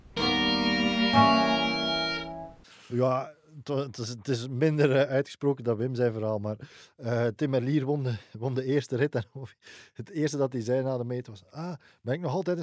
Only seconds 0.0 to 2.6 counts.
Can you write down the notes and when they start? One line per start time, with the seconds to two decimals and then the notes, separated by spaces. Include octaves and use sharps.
0.18 D#2 G3 A#3 B3 A#4
1.13 E3 C#4